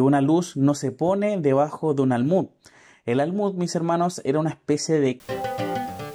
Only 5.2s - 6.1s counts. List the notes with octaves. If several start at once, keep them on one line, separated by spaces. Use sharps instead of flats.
E2 G3 C4
B3
F3 D4 G4
B3
F#2
D3